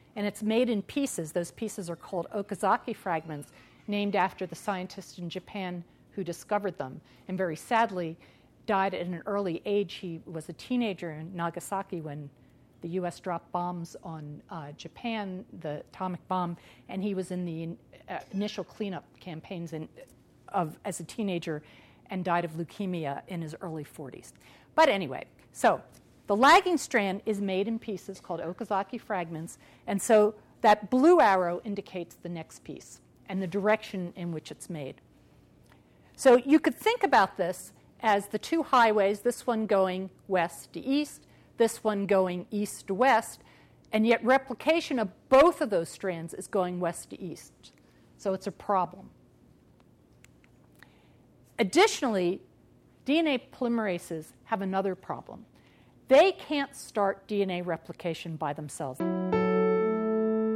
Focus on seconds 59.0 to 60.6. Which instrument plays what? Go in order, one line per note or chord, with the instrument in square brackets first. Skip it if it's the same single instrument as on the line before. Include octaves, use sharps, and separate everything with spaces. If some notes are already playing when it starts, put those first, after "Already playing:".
Already playing: [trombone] F#3 [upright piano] E4
[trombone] F#3 [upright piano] A4
[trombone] A3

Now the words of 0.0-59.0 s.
and it's made in pieces. Those pieces are called Okazaki fragments, named after the scientist in Japan who discovered them. And very sadly, died at an early age. He was a teenager in Nagasaki when the U.S. dropped bombs on uh, Japan, the atomic bomb, and he was in the uh, initial cleanup campaigns in, of, as a teenager and died of leukemia in his early 40s. But anyway, so the lagging strand is made in pieces called Okazaki fragments, and so that blue arrow indicates the next piece and the direction in which it's made. So you could think about this as the two highways, this one going west to east, this one going east to west, and yet replication of both of those strands is going west to east. So it's a problem. Additionally, DNA polymerases have another problem. They can't start DNA replication by themselves.